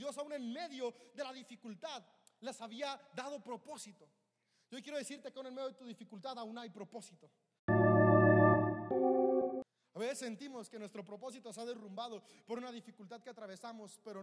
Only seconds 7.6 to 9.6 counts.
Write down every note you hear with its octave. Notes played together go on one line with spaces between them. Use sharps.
A2 F#3 D#4 F4 D5 A5
C4 F#4 G4